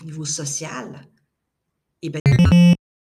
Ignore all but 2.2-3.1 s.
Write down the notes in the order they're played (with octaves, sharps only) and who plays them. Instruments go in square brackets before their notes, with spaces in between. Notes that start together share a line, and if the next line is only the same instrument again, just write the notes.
[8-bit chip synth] C#3
B2
F3
F2
F3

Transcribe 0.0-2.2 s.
niveau social, eh bien,